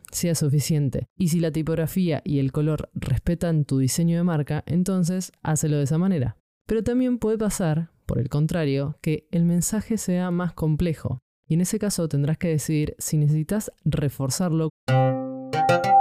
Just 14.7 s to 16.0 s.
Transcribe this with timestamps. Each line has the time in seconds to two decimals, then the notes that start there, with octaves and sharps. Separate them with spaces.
14.88 C3
15.53 D#3
15.69 F3
15.84 G3